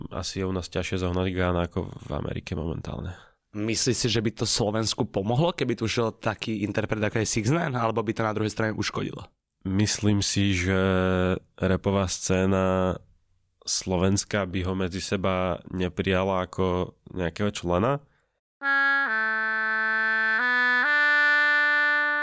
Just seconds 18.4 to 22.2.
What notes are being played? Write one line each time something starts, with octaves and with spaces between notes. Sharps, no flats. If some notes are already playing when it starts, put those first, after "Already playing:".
C#4
A3
B3
D4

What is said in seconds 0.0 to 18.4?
Asi je u nás ťažšie zohnať Gána ako v Amerike momentálne. Myslíš si, že by to Slovensku pomohlo, keby tu šiel taký interpret ako je Six Nine, alebo by to na druhej strane uškodilo? Myslím si, že repová scéna Slovenska by ho medzi seba neprijala ako nejakého člena,